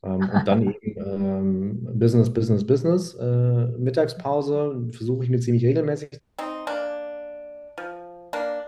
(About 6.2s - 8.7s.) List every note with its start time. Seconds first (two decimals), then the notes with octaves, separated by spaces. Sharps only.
6.38 C4 D#4
6.67 A#3 D4
7.78 F3
8.33 A#3 D4